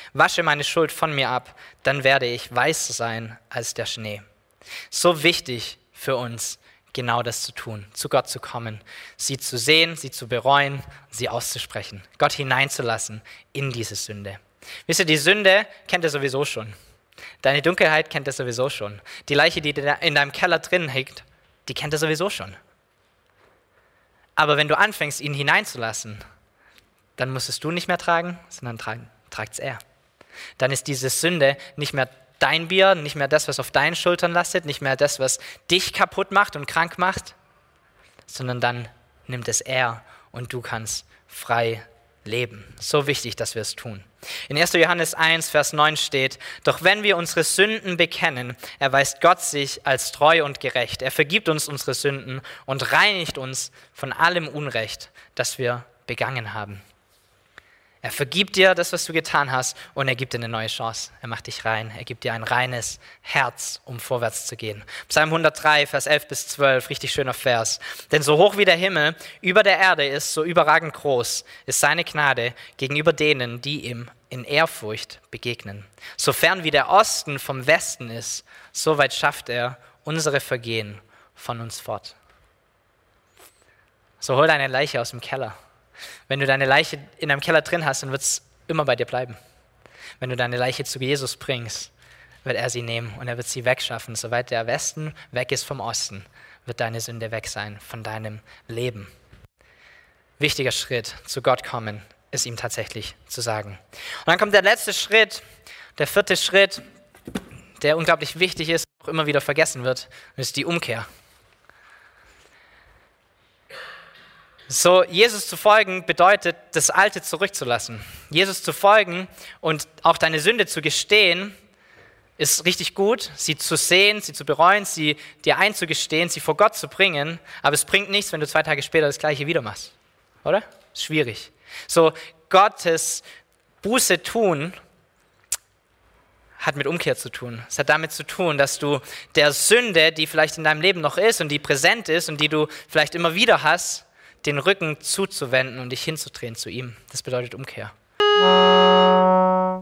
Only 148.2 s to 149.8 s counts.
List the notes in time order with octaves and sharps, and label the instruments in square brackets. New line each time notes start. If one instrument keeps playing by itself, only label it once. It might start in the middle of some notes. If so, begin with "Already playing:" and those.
Already playing: [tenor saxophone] G#4
[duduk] F#3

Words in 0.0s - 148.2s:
Wasche meine Schuld von mir ab, dann werde ich weiß sein als der Schnee. So wichtig für uns, genau das zu tun, zu Gott zu kommen, sie zu sehen, sie zu bereuen, sie auszusprechen, Gott hineinzulassen in diese Sünde. Wisst ihr, die Sünde kennt er sowieso schon. Deine Dunkelheit kennt er sowieso schon. Die Leiche, die in deinem Keller drin hängt, die kennt er sowieso schon. Aber wenn du anfängst, ihn hineinzulassen, dann musst es du nicht mehr tragen, sondern tragt es er. Dann ist diese Sünde nicht mehr dein Bier, nicht mehr das, was auf deinen Schultern lastet, nicht mehr das, was dich kaputt macht und krank macht, sondern dann nimmt es er und du kannst frei leben. So wichtig, dass wir es tun. In 1. Johannes 1, Vers 9 steht, Doch wenn wir unsere Sünden bekennen, erweist Gott sich als treu und gerecht. Er vergibt uns unsere Sünden und reinigt uns von allem Unrecht, das wir begangen haben. Er vergibt dir das, was du getan hast, und er gibt dir eine neue Chance. Er macht dich rein. Er gibt dir ein reines Herz, um vorwärts zu gehen. Psalm 103, Vers 11 bis 12, richtig schöner Vers. Denn so hoch wie der Himmel über der Erde ist, so überragend groß ist seine Gnade gegenüber denen, die ihm in Ehrfurcht begegnen. So fern wie der Osten vom Westen ist, so weit schafft er unsere Vergehen von uns fort. So hol deine Leiche aus dem Keller wenn du deine Leiche in deinem Keller drin hast, dann wird es immer bei dir bleiben. Wenn du deine Leiche zu Jesus bringst, wird er sie nehmen und er wird sie wegschaffen. Soweit der Westen weg ist vom Osten, wird deine Sünde weg sein von deinem Leben. Wichtiger Schritt, zu Gott kommen, ist ihm tatsächlich zu sagen. Und dann kommt der letzte Schritt, der vierte Schritt, der unglaublich wichtig ist, auch immer wieder vergessen wird, ist die Umkehr. So, Jesus zu folgen bedeutet, das Alte zurückzulassen. Jesus zu folgen und auch deine Sünde zu gestehen, ist richtig gut, sie zu sehen, sie zu bereuen, sie dir einzugestehen, sie vor Gott zu bringen. Aber es bringt nichts, wenn du zwei Tage später das Gleiche wieder machst. Oder? Schwierig. So, Gottes Buße tun hat mit Umkehr zu tun. Es hat damit zu tun, dass du der Sünde, die vielleicht in deinem Leben noch ist und die präsent ist und die du vielleicht immer wieder hast, den Rücken zuzuwenden und dich hinzudrehen zu ihm. Das bedeutet Umkehr.